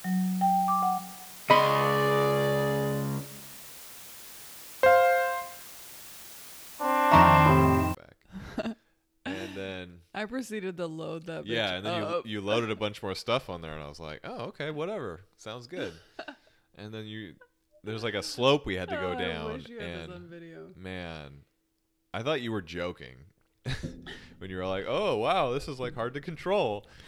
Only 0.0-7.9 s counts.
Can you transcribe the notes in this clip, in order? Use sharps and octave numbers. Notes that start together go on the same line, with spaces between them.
F#3
G5
D6
F#5
C#2 G#4 D5 D#5 B5 C6
C5 F5
C4 D4
F2 D#3 E5 A#5 C#6 E7
A2 C3